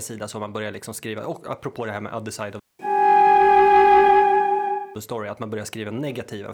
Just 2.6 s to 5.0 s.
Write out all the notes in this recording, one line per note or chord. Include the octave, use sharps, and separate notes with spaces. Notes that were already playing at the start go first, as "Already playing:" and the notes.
G4 G#5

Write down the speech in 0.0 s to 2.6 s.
sida så har man börjat liksom skriva, och apropå det här med other side of